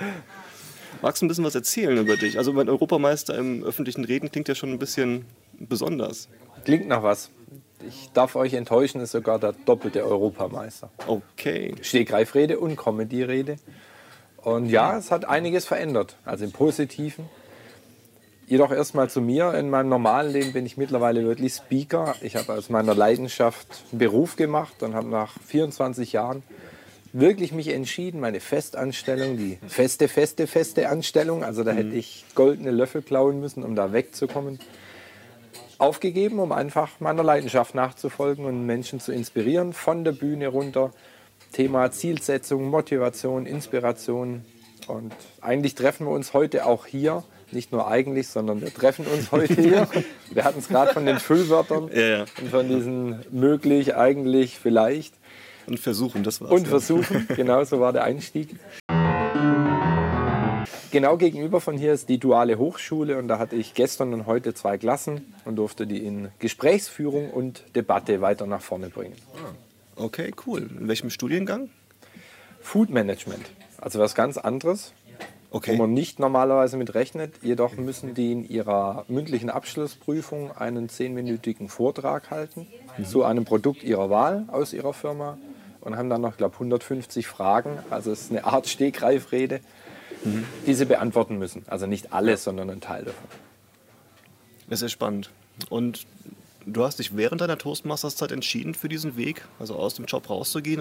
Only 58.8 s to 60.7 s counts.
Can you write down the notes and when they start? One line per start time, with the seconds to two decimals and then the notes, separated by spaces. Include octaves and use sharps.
58.89 E2
59.05 F#1
59.20 A3
59.35 D3
59.51 C#3
59.66 F#2
59.81 E2
59.97 E1
60.12 B2
60.27 C#2
60.43 A2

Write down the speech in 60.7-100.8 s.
Genau gegenüber von hier ist die duale Hochschule und da hatte ich gestern und heute zwei Klassen und durfte die in Gesprächsführung und Debatte weiter nach vorne bringen. Okay, cool. In welchem Studiengang? Food Management, also was ganz anderes, Okay. wo man nicht normalerweise mit rechnet. Jedoch müssen die in ihrer mündlichen Abschlussprüfung einen zehnminütigen Vortrag halten zu einem Produkt ihrer Wahl aus ihrer Firma und haben dann noch, glaube 150 Fragen. Also es ist eine Art Stegreifrede, die sie beantworten müssen. Also nicht alles, sondern ein Teil davon. Das ist spannend. Und du hast dich während deiner Toastmasters-Zeit entschieden für diesen Weg, also aus dem Job rauszugehen,